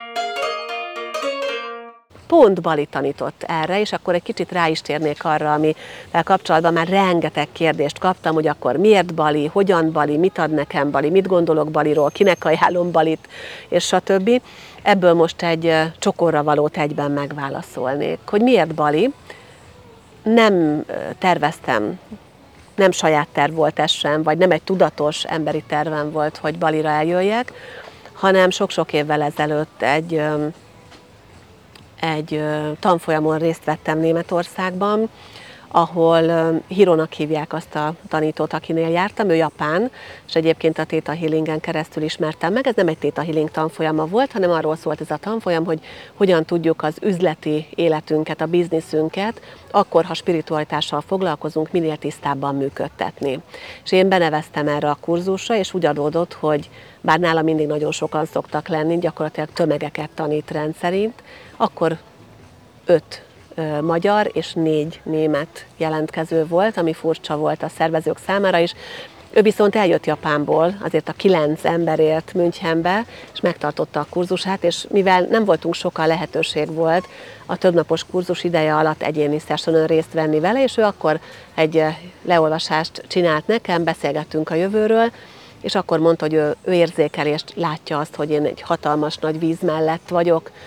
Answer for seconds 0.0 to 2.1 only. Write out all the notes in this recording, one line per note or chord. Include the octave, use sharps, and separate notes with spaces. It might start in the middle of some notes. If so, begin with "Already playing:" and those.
Already playing: A#3
G#4 F5
C#5
A#3 D#5
F4
A#3
D#5
C#4 C#5
C5
A#3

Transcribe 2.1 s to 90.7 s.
pont Bali tanított erre, és akkor egy kicsit rá is térnék arra, amivel kapcsolatban már rengeteg kérdést kaptam, hogy akkor miért Bali, hogyan Bali, mit ad nekem Bali, mit gondolok Baliról, kinek ajánlom Balit, és stb. Ebből most egy csokorra valót egyben megválaszolnék. Hogy miért Bali? Nem terveztem nem saját terv volt ez sem, vagy nem egy tudatos emberi tervem volt, hogy Balira eljöjjek, hanem sok-sok évvel ezelőtt egy, egy tanfolyamon részt vettem Németországban, ahol Hironak hívják azt a tanítót, akinél jártam, ő japán, és egyébként a Theta Healingen keresztül ismertem meg. Ez nem egy Theta Healing tanfolyama volt, hanem arról szólt ez a tanfolyam, hogy hogyan tudjuk az üzleti életünket, a bizniszünket, akkor, ha spiritualitással foglalkozunk, minél tisztábban működtetni. És én beneveztem erre a kurzusra, és úgy adódott, hogy bár nála mindig nagyon sokan szoktak lenni, gyakorlatilag tömegeket tanít rendszerint, akkor öt magyar és négy német jelentkező volt, ami furcsa volt a szervezők számára is. Ő viszont eljött Japánból, azért a kilenc emberért Münchenbe, és megtartotta a kurzusát, és mivel nem voltunk sokkal lehetőség volt a többnapos kurzus ideje alatt egyéni sessionon részt venni vele, és ő akkor egy leolvasást csinált nekem, beszélgettünk a jövőről, és akkor mondta, hogy ő, ő érzékelést látja azt, hogy én egy hatalmas nagy víz mellett vagyok,